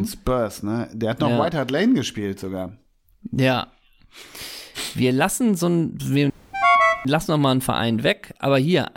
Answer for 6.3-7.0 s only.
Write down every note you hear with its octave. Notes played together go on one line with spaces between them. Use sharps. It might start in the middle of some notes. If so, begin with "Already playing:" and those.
G5
F5 C#6
E5